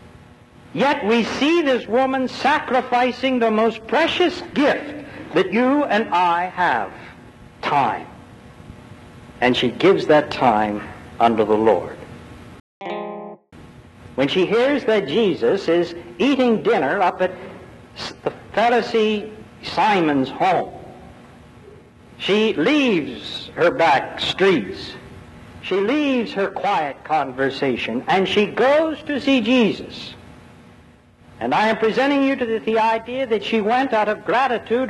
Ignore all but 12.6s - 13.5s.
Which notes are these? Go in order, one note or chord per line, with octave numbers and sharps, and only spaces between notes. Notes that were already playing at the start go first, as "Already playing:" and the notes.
F3 G3 G#3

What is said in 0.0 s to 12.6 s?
Yet we see this woman sacrificing the most precious gift that you and I have, time. And she gives that time unto the Lord.